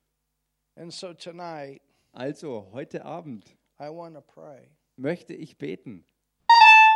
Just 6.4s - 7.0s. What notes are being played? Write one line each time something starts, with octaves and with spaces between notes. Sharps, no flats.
A#5
A5